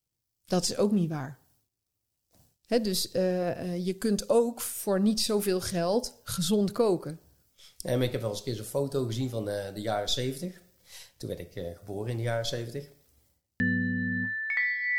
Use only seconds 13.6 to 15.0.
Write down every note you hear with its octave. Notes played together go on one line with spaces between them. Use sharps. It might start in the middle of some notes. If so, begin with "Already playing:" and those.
Already playing: G#2 F#3 B3 A6
C#7
B6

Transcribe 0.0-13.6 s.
Dat is ook niet waar. Dus uh, uh, je kunt ook voor niet zoveel geld gezond koken. Ik heb wel eens een keer zo'n foto gezien van de, de jaren 70. Toen werd ik uh, geboren in de jaren 70.